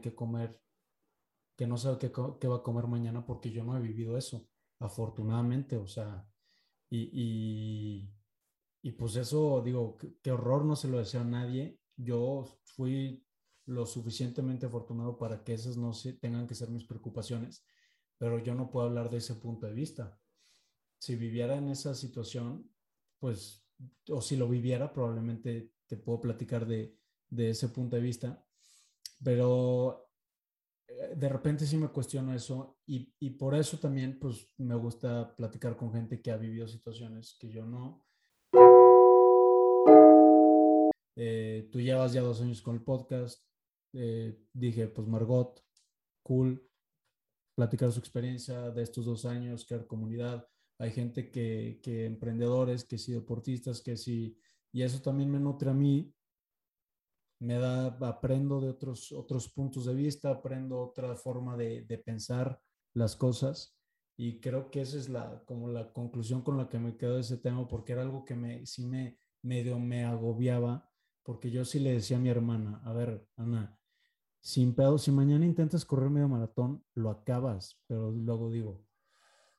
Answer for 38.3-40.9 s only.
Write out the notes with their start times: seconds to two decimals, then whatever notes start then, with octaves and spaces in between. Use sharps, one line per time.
38.54 F#4 B4 F#5 B5
39.86 D#4 A4 D#5 F#5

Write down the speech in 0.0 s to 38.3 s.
que comer, que no sabe qué, va a comer mañana, porque yo no he vivido eso, afortunadamente, o sea, y, pues eso, digo, qué horror, no se lo deseo a nadie. Yo fui lo suficientemente afortunado para que esas no se, tengan que ser mis preocupaciones, pero yo no puedo hablar de ese punto de vista. Si viviera en esa situación, pues, o si lo viviera, probablemente te puedo platicar de, de ese punto de vista, pero eh, de repente sí me cuestiono eso y, y, por eso también pues me gusta platicar con gente que ha vivido situaciones que yo no.